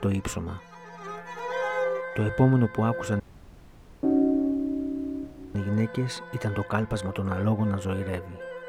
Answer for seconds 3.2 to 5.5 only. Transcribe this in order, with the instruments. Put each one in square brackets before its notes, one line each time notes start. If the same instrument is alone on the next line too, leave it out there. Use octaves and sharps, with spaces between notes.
[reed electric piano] C#4 D#4 F#4